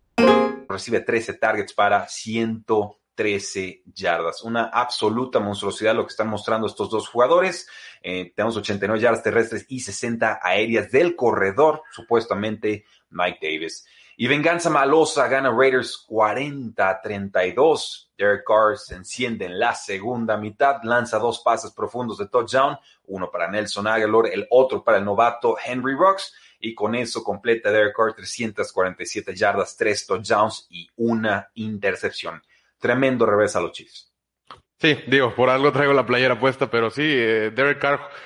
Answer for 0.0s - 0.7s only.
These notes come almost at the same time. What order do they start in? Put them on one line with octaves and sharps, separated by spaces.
A#3 C4 G#4